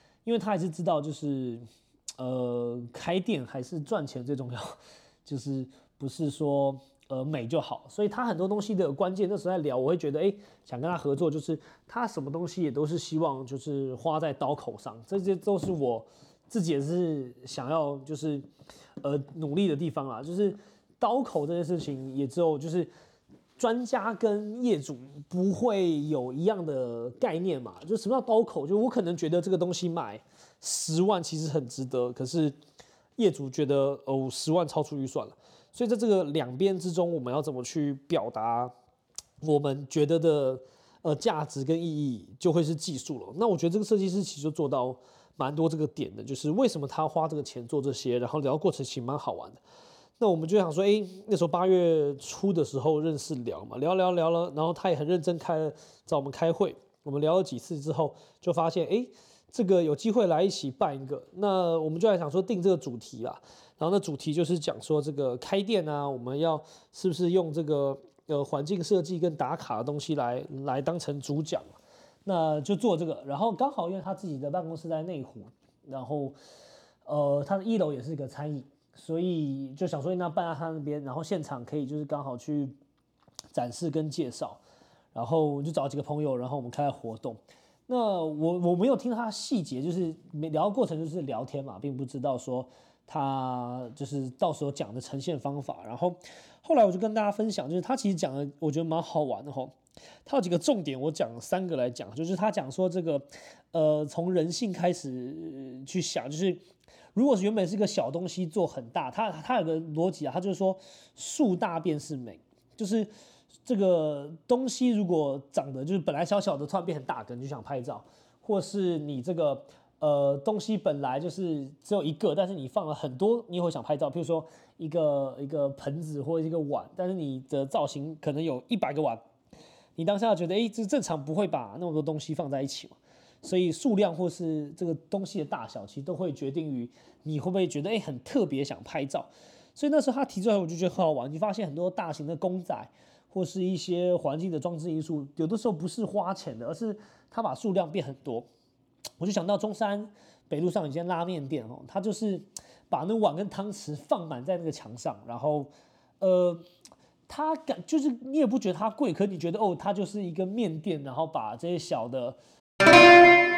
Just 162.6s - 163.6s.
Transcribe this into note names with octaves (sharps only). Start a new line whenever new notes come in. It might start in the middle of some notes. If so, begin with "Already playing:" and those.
G3
E4
F4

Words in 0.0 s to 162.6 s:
因为他还是知道，就是呃，开店还是赚钱最重要，就是不是说呃美就好，所以他很多东西的关键那时候在聊，我会觉得哎，想跟他合作，就是他什么东西也都是希望就是花在刀口上，这些都是我自己也是想要就是呃努力的地方啦，就是刀口这件事情也只有就是。专家跟业主不会有一样的概念嘛？就什么叫刀口？就我可能觉得这个东西买十万其实很值得，可是业主觉得哦十万超出预算了。所以在这个两边之中，我们要怎么去表达我们觉得的呃价值跟意义，就会是技术了。那我觉得这个设计师其实就做到蛮多这个点的，就是为什么他花这个钱做这些，然后聊过程其实蛮好玩的。那我们就想说，哎，那时候八月初的时候认识聊嘛，聊聊聊了，然后他也很认真开找我们开会，我们聊了几次之后，就发现，哎，这个有机会来一起办一个，那我们就来想说定这个主题啦，然后那主题就是讲说这个开店啊，我们要是不是用这个呃环境设计跟打卡的东西来来当成主讲，那就做这个，然后刚好因为他自己的办公室在内湖，然后呃他的一楼也是一个餐饮。所以就想说，那办在他那边，然后现场可以就是刚好去展示跟介绍，然后就找几个朋友，然后我们开活动。那我我没有听他细节，就是聊过程就是聊天嘛，并不知道说他就是到时候讲的呈现方法。然后后来我就跟大家分享，就是他其实讲的，我觉得蛮好玩的哈。他有几个重点，我讲三个来讲，就是他讲说这个，呃，从人性开始去想，就是如果原本是一个小东西做很大，他他有个逻辑啊，他就是说树大便是美，就是这个东西如果长得就是本来小小的，突然变很大，可能就想拍照，或是你这个呃东西本来就是只有一个，但是你放了很多，你也会想拍照，譬如说一个一个盆子或者一个碗，但是你的造型可能有一百个碗。你当下觉得，哎，这正常不会把那么多东西放在一起嘛？所以数量或是这个东西的大小，其实都会决定于你会不会觉得，哎，很特别想拍照。所以那时候他提出来，我就觉得很好玩。你发现很多大型的公仔或是一些环境的装置艺术，有的时候不是花钱的，而是他把数量变很多。我就想到中山北路上有间拉面店哦，他就是把那碗跟汤匙放满在那个墙上，然后呃。它感就是你也不觉得它贵，可你觉得哦，它就是一个面店，然后把这些小的